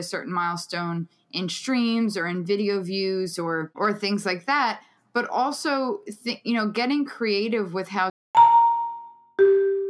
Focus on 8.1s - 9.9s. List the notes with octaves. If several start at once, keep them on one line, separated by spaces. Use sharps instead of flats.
A5 A#5
G4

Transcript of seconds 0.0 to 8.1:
certain milestone in streams or in video views or or things like that, but also, th- you know, getting creative with how